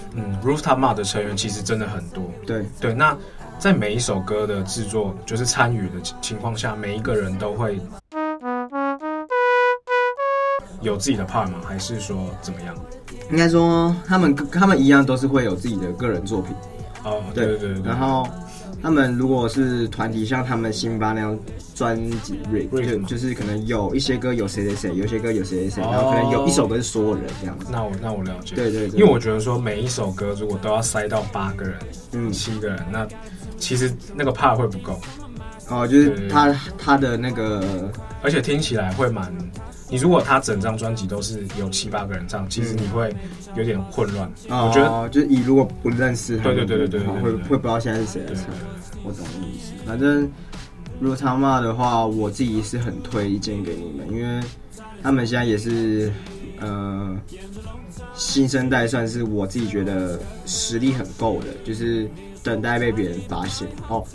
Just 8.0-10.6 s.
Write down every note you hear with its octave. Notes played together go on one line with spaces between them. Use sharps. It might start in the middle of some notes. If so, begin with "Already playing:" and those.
D#4
B3
C#4
D#4
B4
B4
C#5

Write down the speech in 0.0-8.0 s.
嗯，Rooftop Mud 的成员其实真的很多。对对，那在每一首歌的制作，就是参与的情况下，每一个人都会